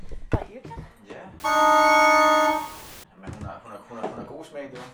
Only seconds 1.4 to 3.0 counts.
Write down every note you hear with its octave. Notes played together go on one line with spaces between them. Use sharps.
D4 D#4 C#6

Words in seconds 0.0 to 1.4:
Hvor hyggeligt. Ja,